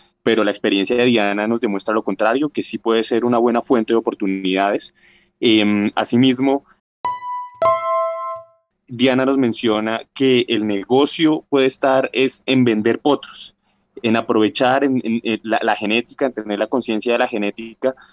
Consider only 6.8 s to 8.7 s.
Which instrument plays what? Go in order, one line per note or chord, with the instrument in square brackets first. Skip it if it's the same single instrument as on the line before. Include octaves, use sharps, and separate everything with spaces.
[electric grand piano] B5
E5 C6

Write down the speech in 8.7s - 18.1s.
Diana nos menciona que el negocio puede estar es en vender potros, en aprovechar la, la, genética, en tener la conciencia de la genética